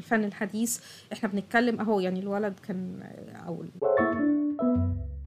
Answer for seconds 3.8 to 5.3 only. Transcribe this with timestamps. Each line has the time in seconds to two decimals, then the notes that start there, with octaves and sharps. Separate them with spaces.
3.82 G#4 A4 C5 C#5 E5 F#5
3.97 A#3 E4 E5 C#6 A6
4.19 D4
4.59 B3 B4 E5
4.76 F#2
4.92 C#2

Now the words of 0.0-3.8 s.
الفن الحديث إحنا بنتكلم اهو يعني الولد كان أو